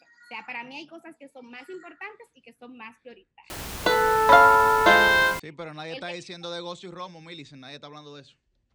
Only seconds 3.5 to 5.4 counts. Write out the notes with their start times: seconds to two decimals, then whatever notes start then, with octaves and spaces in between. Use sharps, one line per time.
3.86 A4 B4
4.29 C#4 F5 B5 F6
4.86 G#3 F4 C5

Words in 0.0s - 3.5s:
O sea, para mí hay cosas que son más importantes y que son más prioritarias.